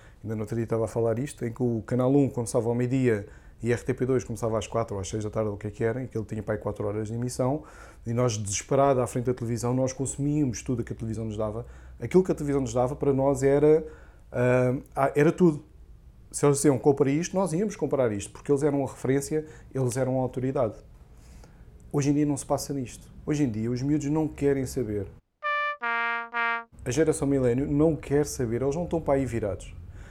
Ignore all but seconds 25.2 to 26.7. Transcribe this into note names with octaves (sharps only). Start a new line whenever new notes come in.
D5
A#3
A#3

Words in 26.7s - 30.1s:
A geração milênio não quer saber, eles não estão para aí virados.